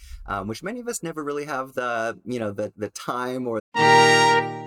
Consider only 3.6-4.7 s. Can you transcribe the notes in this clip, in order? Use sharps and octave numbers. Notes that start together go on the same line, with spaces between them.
A#2 D#3 G4 A#4 A#5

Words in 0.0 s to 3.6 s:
um, which many of us never really have the, you know, the, the time or